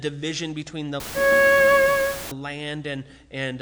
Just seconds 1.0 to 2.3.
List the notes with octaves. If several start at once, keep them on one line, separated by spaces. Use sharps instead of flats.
C#5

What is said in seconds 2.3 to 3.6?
land and, and